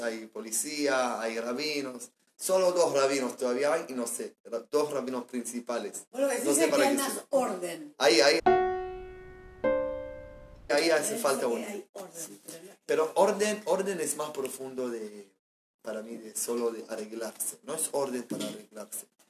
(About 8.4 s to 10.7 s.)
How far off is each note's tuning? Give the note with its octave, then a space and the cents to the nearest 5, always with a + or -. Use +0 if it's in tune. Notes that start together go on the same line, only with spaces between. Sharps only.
F#4 +0 F5 -5
D4 +0 C5 +0